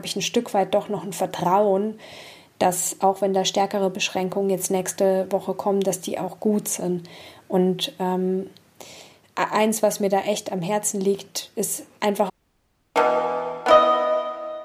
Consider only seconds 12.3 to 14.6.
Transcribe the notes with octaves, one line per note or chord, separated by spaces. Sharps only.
B2 E3
B3 E4 D#5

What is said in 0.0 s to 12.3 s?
ich ein Stück weit doch noch ein Vertrauen, dass auch wenn da stärkere Beschränkungen jetzt nächste Woche kommen, dass die auch gut sind. Und ähm, eins, was mir da echt am Herzen liegt, ist einfach